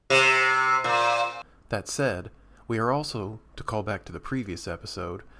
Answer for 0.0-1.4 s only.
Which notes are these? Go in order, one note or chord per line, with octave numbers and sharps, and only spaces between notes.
C3
A#2